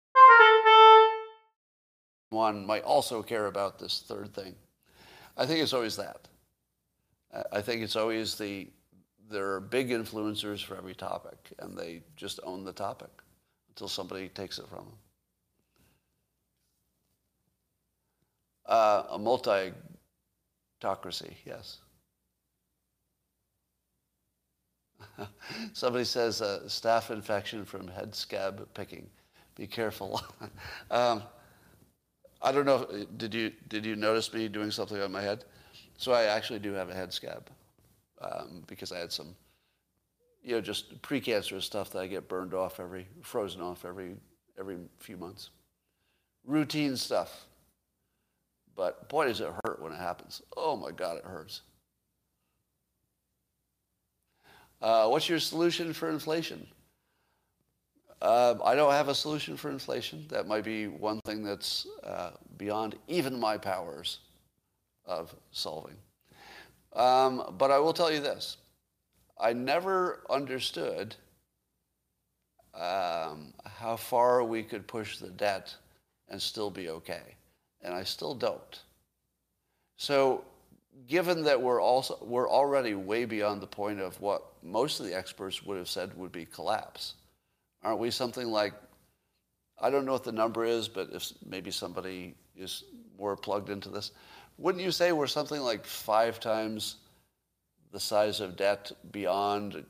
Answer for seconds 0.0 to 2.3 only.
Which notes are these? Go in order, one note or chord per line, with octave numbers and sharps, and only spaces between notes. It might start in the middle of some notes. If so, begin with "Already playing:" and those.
C5
A#4
A4
A4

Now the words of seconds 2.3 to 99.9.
one might also care about this third thing. I think it's always that. I think it's always the, there are big influencers for every topic, and they just own the topic until somebody takes it from them. Uh, a multi-tocracy, yes. Somebody says uh, staph infection from head scab picking. Be careful. um, I don't know. Did you did you notice me doing something on my head? So I actually do have a head scab um, because I had some, you know, just precancerous stuff that I get burned off every, frozen off every every few months. Routine stuff. But boy, does it hurt when it happens. Oh my God, it hurts. Uh, what's your solution for inflation? Uh, I don't have a solution for inflation. That might be one thing that's uh, beyond even my powers of solving. Um, but I will tell you this. I never understood um, how far we could push the debt and still be okay. And I still don't. So given that we're also we're already way beyond the point of what most of the experts would have said would be collapse, aren't we something like I don't know what the number is, but if maybe somebody is more plugged into this, wouldn't you say we're something like five times the size of debt beyond